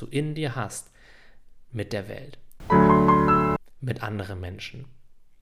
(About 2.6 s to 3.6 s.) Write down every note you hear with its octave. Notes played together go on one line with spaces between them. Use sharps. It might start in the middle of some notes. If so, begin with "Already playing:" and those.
D2 D3 F#3 A3 B5
C6
C6
E6